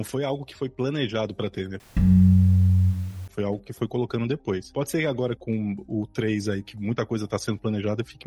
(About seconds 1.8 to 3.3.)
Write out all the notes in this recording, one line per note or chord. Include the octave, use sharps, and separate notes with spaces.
F#2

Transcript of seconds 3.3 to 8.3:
Foi algo que foi colocando depois. Pode ser que agora com o 3 aí, que muita coisa tá sendo planejada, fique